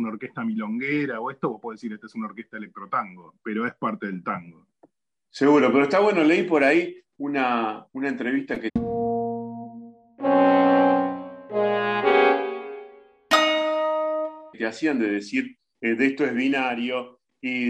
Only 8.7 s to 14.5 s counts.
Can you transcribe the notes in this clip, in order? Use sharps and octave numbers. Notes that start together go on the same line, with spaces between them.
A#3
F#2 B2 C4 C#4
A#2 G#3 G#4
A#3 B3 C#4 G4 G#4
D#4 D#6